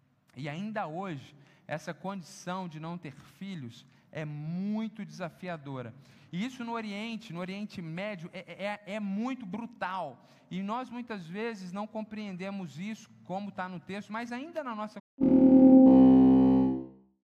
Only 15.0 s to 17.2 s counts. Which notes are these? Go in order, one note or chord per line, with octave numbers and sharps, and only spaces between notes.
D#1 C4
C2